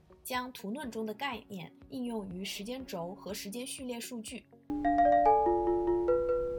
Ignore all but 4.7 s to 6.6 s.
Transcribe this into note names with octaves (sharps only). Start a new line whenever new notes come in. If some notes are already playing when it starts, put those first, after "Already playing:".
Already playing: D4 G#4
D4 F5
F5
D5
F5
A4 G#5
F4
F4
F4
B4
B4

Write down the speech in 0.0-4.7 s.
将图论中的概念应用于时间轴和时间序列数据、